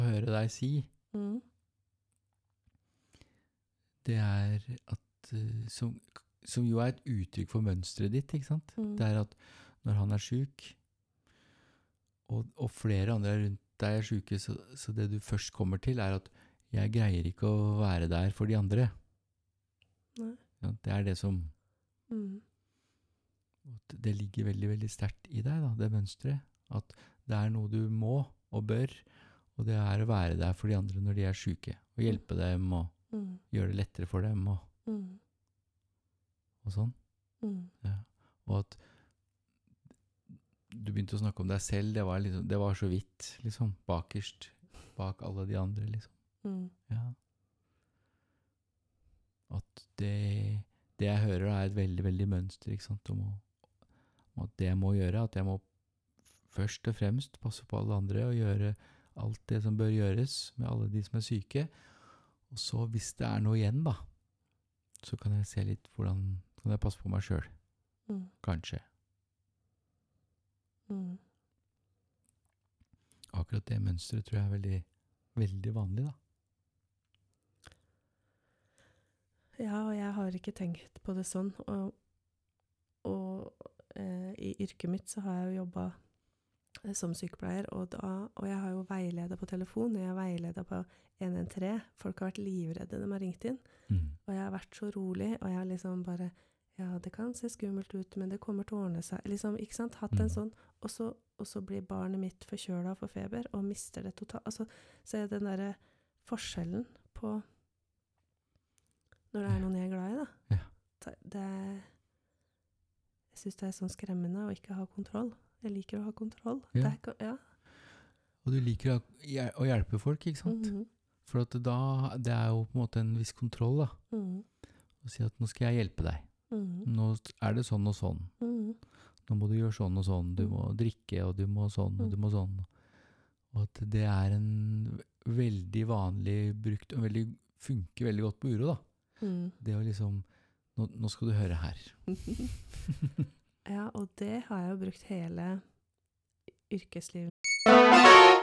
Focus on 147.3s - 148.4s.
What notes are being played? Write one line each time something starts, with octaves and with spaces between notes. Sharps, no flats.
C#7
A3 B3
B3 F4 A5
F4 F#4 A4 A#4 C#5 D#5